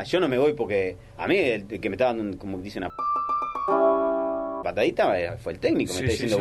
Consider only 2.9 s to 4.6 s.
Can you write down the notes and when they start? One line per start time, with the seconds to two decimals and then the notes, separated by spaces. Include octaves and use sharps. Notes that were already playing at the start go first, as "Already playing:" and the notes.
Already playing: E6
2.99 D6
3.16 E6
3.29 D6
3.42 D6
3.55 C#6
3.68 G3 C#4 E4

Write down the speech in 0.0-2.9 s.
Yo no me voy porque a mí el, que me estaba dando, como dice, una